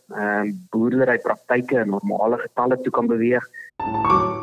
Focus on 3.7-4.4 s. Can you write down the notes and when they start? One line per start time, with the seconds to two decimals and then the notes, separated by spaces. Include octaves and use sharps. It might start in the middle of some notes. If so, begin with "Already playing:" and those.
3.80 A5
3.86 A2
3.94 A5
4.05 C#6
4.09 F#3 D6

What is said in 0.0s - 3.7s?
ehm uh, boerderypraktyke en normale getalle toe kan beweeg,